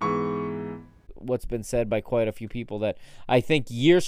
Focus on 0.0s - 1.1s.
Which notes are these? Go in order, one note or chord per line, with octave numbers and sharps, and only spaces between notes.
G#2 E3 G#3 B3 C#6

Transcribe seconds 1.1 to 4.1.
what's been said by quite a few people that I think years